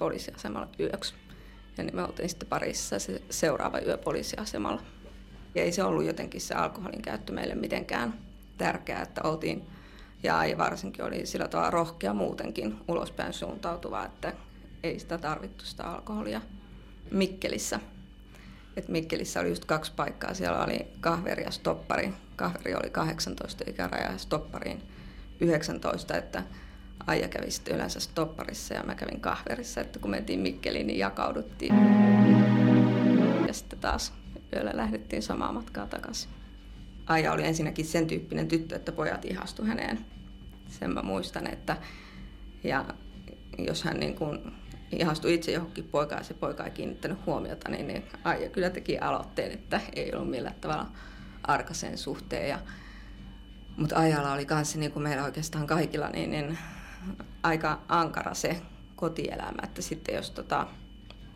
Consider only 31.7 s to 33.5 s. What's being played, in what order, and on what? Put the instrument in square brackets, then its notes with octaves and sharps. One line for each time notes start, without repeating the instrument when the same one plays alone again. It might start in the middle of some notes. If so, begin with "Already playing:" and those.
Already playing: [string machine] A#2 G3 B3 [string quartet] G#3
[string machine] B2 G3 B3 D#4
F3 A3 C#4 E4